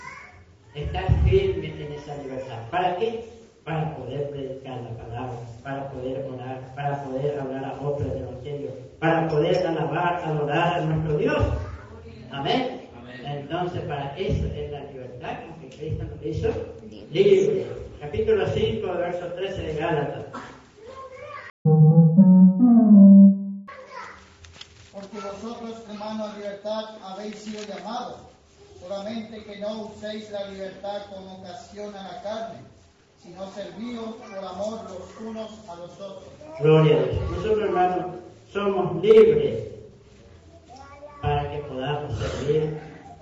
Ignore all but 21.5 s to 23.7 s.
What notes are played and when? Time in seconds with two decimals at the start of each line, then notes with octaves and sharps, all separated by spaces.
21.65 D#3
21.80 D#3
21.91 E3
22.17 F#3
22.59 B3
22.68 A#3
22.76 A3
22.85 G#3
22.93 G3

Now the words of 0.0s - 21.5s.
Estar firme en esa libertad. ¿Para qué? Para poder predicar la palabra, para poder orar, para poder hablar a otros del Evangelio, para poder alabar, adorar a nuestro Dios. Amén. Entonces, para eso es hizo libres. Capítulo 5, verso 13 de Gálatas.